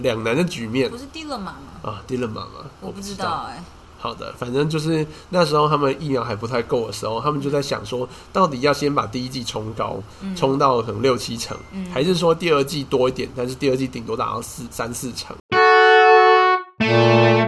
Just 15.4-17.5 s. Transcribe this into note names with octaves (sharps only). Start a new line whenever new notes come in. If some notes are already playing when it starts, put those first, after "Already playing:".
F#4 A4
A#2 A3